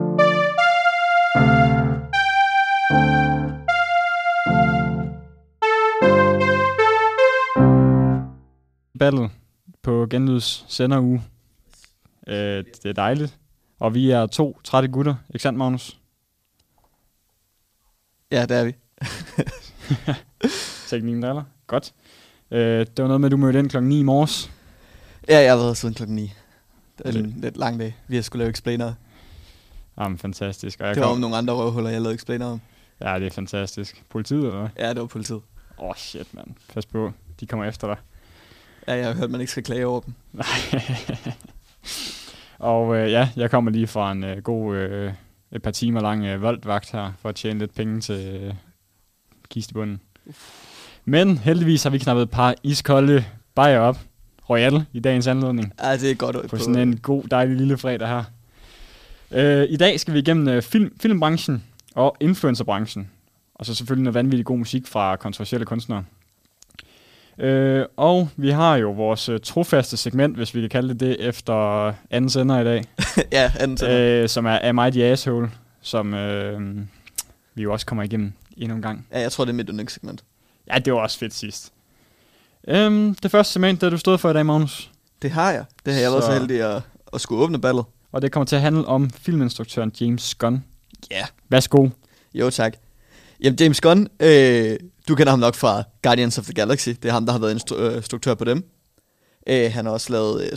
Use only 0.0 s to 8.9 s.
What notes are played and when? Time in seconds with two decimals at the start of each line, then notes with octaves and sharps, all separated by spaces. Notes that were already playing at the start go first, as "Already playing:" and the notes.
Already playing: D3 F3 A3 D4 F4
0.18 D5
0.58 F5
1.35 D2 C3 A3
2.13 G5
2.90 D2 D3 A3 C4
3.68 F5
4.46 D2 C3 F3 A3
5.62 A4
6.01 G2 D3 G3 F4 C5
6.40 C5
6.78 A4
7.18 C5
7.56 C2 C3 G3 C4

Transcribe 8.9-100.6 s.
battle på Genlyds senderuge. Øh, det er dejligt. Og vi er to trætte gutter, ikke sandt, Magnus? Ja, det er vi. Teknikken driller. Godt. Øh, det var noget med, at du mødte ind klokken 9 i morges. Ja, jeg har været siden klokken 9. Det er en lidt lang dag. Vi har skulle lave explainer. Jamen, fantastisk. Og jeg Det var kom- om nogle andre røvhuller, jeg lavede explainer om. Ja, det er fantastisk. Politiet, eller hvad? Ja, det var politiet. Åh, oh, shit, mand. Pas på. De kommer efter dig. Ja, jeg har hørt, man ikke skal klage over dem. Nej. og øh, ja, jeg kommer lige fra en øh, god, øh, et par timer lang øh, voldvagt her, for at tjene lidt penge til øh, kistebunden. Men heldigvis har vi knappet et par iskolde bajer op. Royal i dagens anledning. Ja, det er godt på sådan en god, dejlig lille fredag her. Øh, I dag skal vi igennem øh, film, filmbranchen og influencerbranchen. Og så selvfølgelig noget vanvittigt god musik fra kontroversielle kunstnere. Øh, og vi har jo vores øh, trofaste segment, hvis vi kan kalde det det, efter anden sender i dag. ja, anden sender. Øh, som er Am I the Asshole, som øh, vi jo også kommer igennem endnu en gang. Ja, jeg tror, det er mit yndlingssegment. Ja, det var også fedt sidst. Øhm, det første segment, der du stod for i dag, Magnus. Det har jeg. Det har jeg været så heldig at, at skulle åbne ballet. Og det kommer til at handle om filminstruktøren James Gunn. Ja. Yeah. Værsgo. Jo, tak. Jamen, James Gunn, øh, du kender ham nok fra Guardians of the Galaxy. Det er ham, der har været øh, instruktør på dem. Øh, han har også lavet øh,